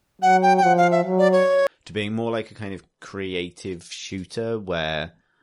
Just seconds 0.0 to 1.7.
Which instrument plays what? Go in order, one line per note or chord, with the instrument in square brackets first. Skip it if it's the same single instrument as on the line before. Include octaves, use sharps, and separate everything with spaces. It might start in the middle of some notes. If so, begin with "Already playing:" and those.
[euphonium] F#3 [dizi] F#5
[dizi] G5
G5
[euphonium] F3 [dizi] F#5
[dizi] F5
E5
[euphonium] F#3
[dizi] D5
C#5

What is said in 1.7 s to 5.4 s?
to being more like a kind of creative shooter where